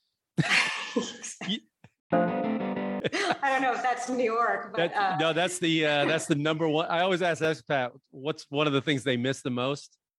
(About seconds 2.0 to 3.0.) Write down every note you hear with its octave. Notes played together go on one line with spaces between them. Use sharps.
F3 A3 D4 A4 C5 F5
G3 B3
A3 C4
G3 B3
G3 B3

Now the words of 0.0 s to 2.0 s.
I